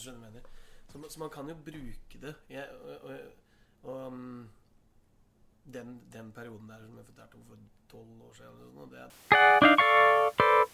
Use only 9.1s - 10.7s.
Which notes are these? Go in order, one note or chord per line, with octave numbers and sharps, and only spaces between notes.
G#4 D5 F#5
D4 D#4 F5
A4 D5 F5 C#6
A4 B4 C5 D5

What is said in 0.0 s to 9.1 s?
skjønner mener. Så, så man kan jo bruke det. Jeg, og, og, og um, den, den perioden der som jeg fortalte om for tolv år siden, eller sånn, det,